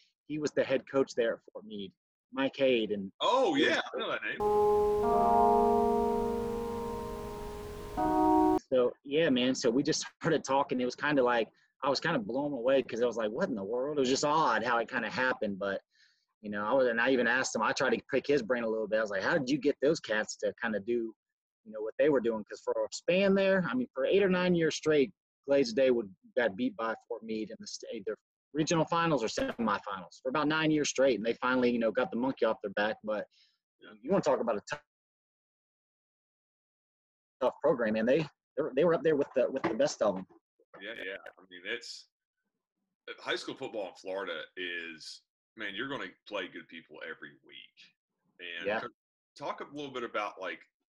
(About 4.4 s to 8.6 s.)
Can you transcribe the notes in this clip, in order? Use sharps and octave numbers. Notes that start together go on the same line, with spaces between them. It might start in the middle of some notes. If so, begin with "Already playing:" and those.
Already playing: G#3
A#3
G#3
D#4 F#4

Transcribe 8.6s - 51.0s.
So yeah, man. So we just started talking. It was kind of like I was kind of blown away because I was like, what in the world? It was just odd how it kind of happened. But, you know, I was, and I even asked him, I tried to pick his brain a little bit. I was like, how did you get those cats to kind of do, you know, what they were doing? Because for a span there, I mean, for eight or nine years straight, Glades Day would got beat by Fort Meade in the state, their regional finals or semifinals for about nine years straight, and they finally, you know, got the monkey off their back. But you want to talk about a tough, tough program, and they they were up there with the with the best of them. Yeah, yeah. I mean, it's high school football in Florida is man, you're going to play good people every week. And yeah. talk a little bit about like